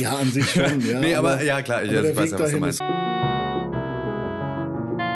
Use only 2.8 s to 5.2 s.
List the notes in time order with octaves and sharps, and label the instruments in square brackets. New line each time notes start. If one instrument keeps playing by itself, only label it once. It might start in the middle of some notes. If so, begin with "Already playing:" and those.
Already playing: [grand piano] D3 [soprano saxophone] F#4
[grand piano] F3
A#3
C#2
C#3
F3
[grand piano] C2 [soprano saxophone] E4
[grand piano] B2
G#3
F#2
C#3
E3
A#2
F3
[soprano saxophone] F4